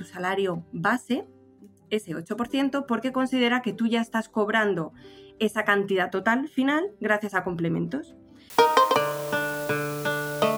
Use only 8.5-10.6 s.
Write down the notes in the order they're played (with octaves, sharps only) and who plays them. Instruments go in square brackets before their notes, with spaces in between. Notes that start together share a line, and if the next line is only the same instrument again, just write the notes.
[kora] D#4 [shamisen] A#4
[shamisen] C5
C5
[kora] D3 [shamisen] D5
[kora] D4
D3
D4
[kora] A3 [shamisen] D#5